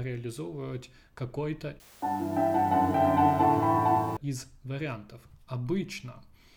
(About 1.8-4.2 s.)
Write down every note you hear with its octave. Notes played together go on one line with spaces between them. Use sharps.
G2 F#5 A5
E3
G2 E5 G5
E3 F#5 A5
F#2 F#5 A5
D3
E5 G5
F#2
F#5 A5
D3
A2 F#5 A5
E3 G5 B5
A2
F#5 A5
E3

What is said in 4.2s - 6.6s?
из вариантов. Обычно,